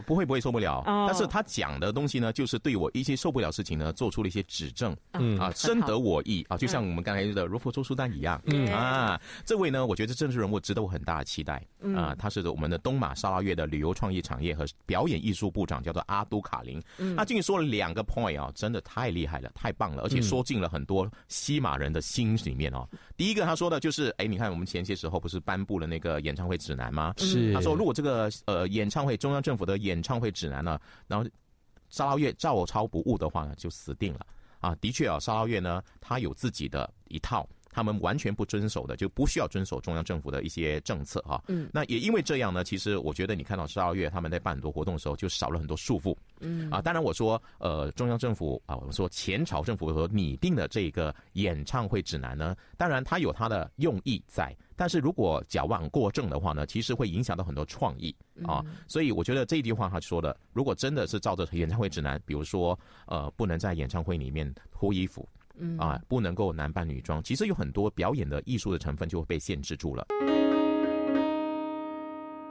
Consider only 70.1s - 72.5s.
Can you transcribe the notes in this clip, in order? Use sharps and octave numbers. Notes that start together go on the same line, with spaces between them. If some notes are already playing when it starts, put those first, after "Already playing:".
Already playing: G#4
C#4
D#4
C#4
D#4
D#4
C#4
D#4